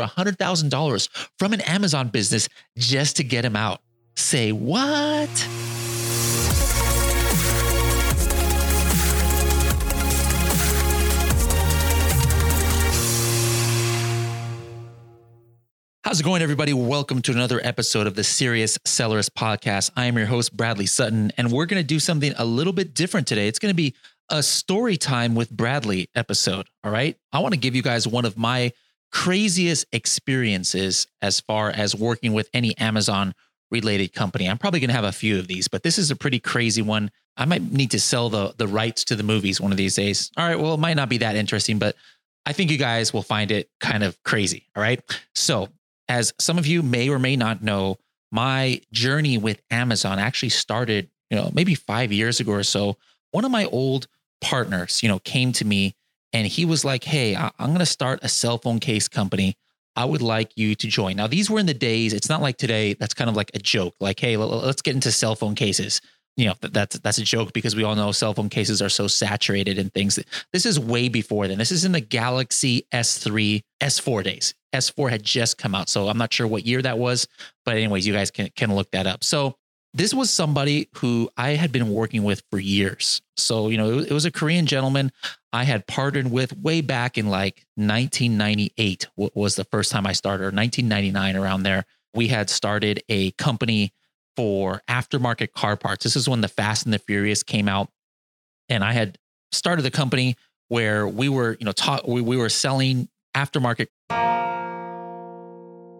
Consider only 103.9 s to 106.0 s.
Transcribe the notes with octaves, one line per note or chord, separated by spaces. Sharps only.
F3 A#3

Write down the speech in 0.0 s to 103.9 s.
$100,000 from an Amazon business just to get him out. Say what? How's it going, everybody? Welcome to another episode of the Serious Sellers Podcast. I am your host, Bradley Sutton, and we're going to do something a little bit different today. It's going to be a story time with Bradley episode. All right. I want to give you guys one of my craziest experiences as far as working with any Amazon related company. I'm probably going to have a few of these, but this is a pretty crazy one. I might need to sell the, the rights to the movies one of these days. All right. Well, it might not be that interesting, but I think you guys will find it kind of crazy. All right. So as some of you may or may not know, my journey with Amazon actually started, you know, maybe five years ago or so. One of my old partners, you know, came to me and he was like, Hey, I'm going to start a cell phone case company. I would like you to join. Now, these were in the days, it's not like today, that's kind of like a joke. Like, hey, let's get into cell phone cases you know that's that's a joke because we all know cell phone cases are so saturated and things. This is way before then. This is in the Galaxy S3, S4 days. S4 had just come out, so I'm not sure what year that was, but anyways, you guys can can look that up. So this was somebody who I had been working with for years. So you know, it, was a Korean gentleman I had partnered with way back in like 1998 was the first time I started, or 1999 around there. We had started a company for aftermarket car parts. This is when the Fast and the Furious came out, and I had started the company where we were, you know, taught we, we were selling aftermarket